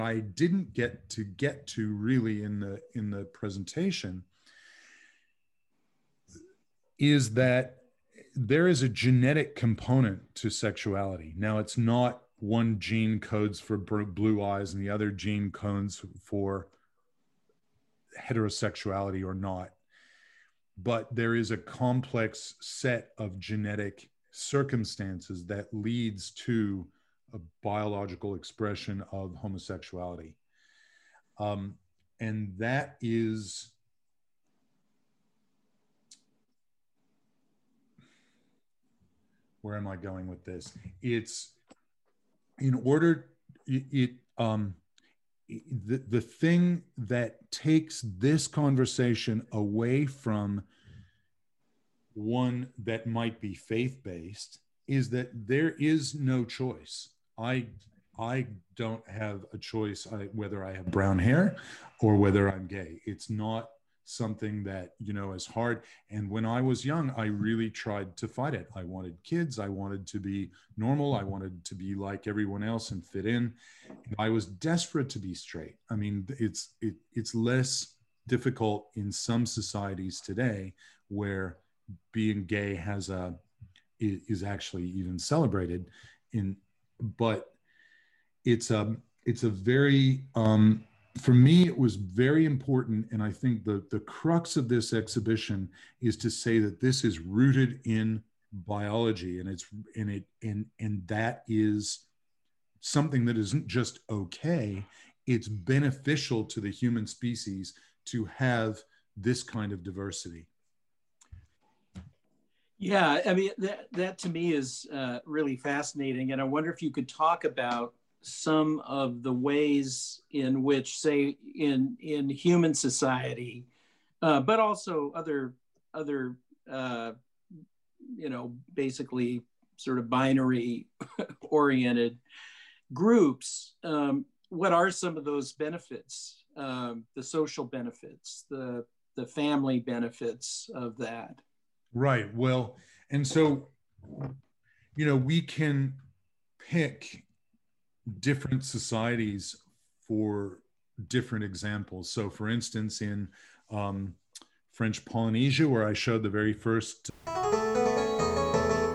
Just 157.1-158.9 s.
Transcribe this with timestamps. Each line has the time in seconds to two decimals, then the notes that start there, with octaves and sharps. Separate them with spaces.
157.27 E4
157.35 F#4
157.43 G#4
157.52 A3 A4
157.75 B3 B4
157.86 A3
157.97 C#4 C#5
158.19 E2 D#4 D#5
158.36 C#4 C#5
158.54 E2 A3 A4
158.70 A3 A4